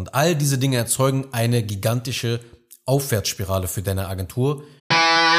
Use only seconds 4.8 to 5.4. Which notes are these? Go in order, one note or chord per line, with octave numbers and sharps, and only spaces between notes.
E3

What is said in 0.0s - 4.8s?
Und all diese Dinge erzeugen eine gigantische Aufwärtsspirale für deine Agentur,